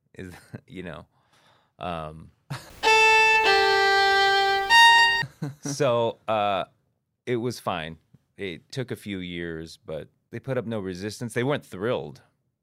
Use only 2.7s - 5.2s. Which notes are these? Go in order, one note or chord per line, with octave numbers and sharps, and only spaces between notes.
A4
G4
A#5